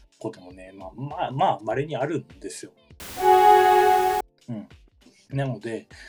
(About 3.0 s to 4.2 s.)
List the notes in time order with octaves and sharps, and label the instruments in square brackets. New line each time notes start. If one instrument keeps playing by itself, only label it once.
[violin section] F#4 G#4